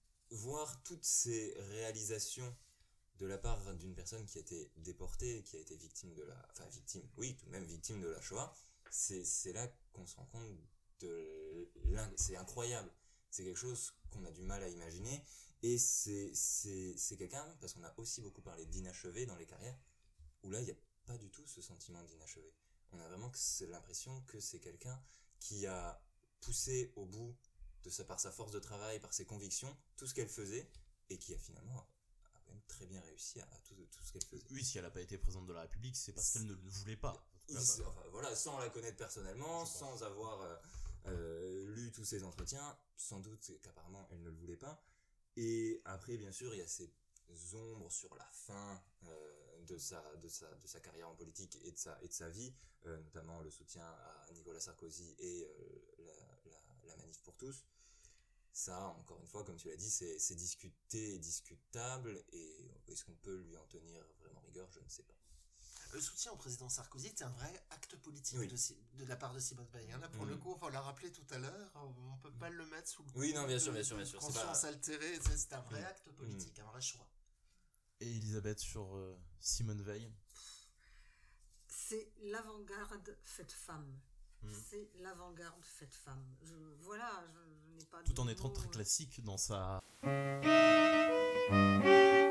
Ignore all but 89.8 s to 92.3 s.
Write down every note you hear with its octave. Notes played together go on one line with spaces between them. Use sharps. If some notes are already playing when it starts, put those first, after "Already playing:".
C#3
D#4 E5
B4
G2 D#5
C#4 G4